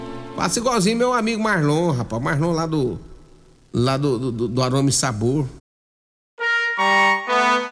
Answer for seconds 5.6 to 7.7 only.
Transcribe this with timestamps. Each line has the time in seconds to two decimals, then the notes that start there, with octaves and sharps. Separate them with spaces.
6.40 A#4
6.78 G3 A#5 C#6
7.28 A3 B3